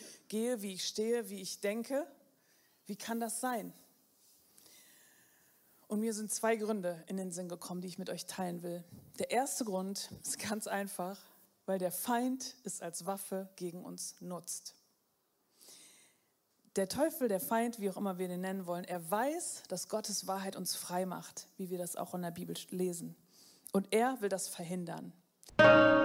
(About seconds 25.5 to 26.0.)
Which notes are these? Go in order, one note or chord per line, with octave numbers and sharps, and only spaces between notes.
D#4
C#4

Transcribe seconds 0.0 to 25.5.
gehe, wie ich stehe, wie ich denke. Wie kann das sein? Und mir sind zwei Gründe in den Sinn gekommen, die ich mit euch teilen will. Der erste Grund ist ganz einfach, weil der Feind es als Waffe gegen uns nutzt der Teufel, der Feind, wie auch immer wir den nennen wollen, er weiß, dass Gottes Wahrheit uns frei macht, wie wir das auch in der Bibel lesen. Und er will das verhindern.